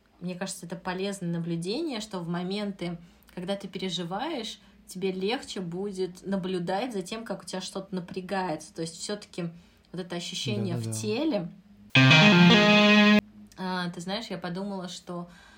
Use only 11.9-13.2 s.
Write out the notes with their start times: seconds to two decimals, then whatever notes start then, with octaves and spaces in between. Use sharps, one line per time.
11.96 C3
12.10 D#3
12.22 G#3
12.32 F3
12.50 A#3
12.54 G#3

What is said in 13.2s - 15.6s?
А, ты знаешь, я подумала, что